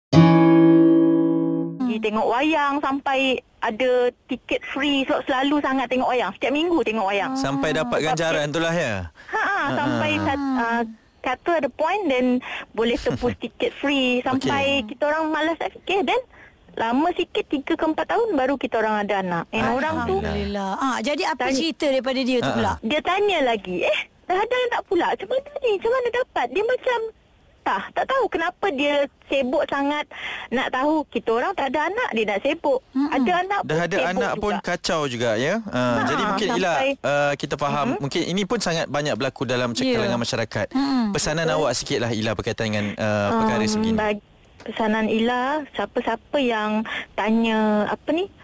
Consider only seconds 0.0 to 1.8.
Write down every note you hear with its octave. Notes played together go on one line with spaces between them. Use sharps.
E3 C#4 D#4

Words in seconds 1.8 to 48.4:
pergi tengok wayang sampai ada tiket free sebab selalu sangat tengok wayang. Setiap minggu tengok wayang. Sampai dapat ganjaran tu lah ya? Ha, ha sampai ha. Sat, uh, kata ada point dan boleh tepus tiket free. Sampai okay. kita orang malas nak fikir. Then lama sikit 3 ke 4 tahun baru kita orang ada anak. And orang tu. Alhamdulillah. Ah, jadi apa tanya, cerita daripada dia tu pula? Dia tanya lagi. Eh, dah ada yang tak pula? Macam mana ni? Macam mana dapat? Dia macam entah tak tahu kenapa dia sibuk sangat nak tahu kita orang tak ada anak dia nak sibuk hmm. ada anak dah ada anak juga. pun kacau juga ya uh, ha, jadi mungkin Ila uh, kita faham hmm. mungkin ini pun sangat banyak berlaku dalam kalangan yeah. masyarakat hmm. pesanan Betul. awak sikitlah Ila berkaitan dengan uh, perkara um, sebegini bagi pesanan Ila siapa-siapa yang tanya apa ni